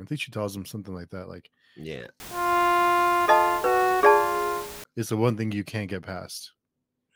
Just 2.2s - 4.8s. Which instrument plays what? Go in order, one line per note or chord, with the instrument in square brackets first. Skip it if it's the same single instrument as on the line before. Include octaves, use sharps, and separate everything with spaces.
[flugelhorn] F4
[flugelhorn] F4 [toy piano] A4 D#5 A5
[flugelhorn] F#4 [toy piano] B4
[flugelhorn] F4 [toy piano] G#4 D5 A5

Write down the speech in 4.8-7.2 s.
it's the one thing you can't get past.